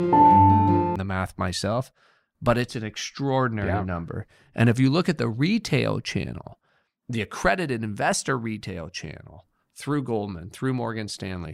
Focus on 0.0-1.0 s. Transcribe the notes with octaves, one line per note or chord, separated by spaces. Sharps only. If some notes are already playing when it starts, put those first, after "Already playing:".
Already playing: F3
D4 A5
G2
A3
F3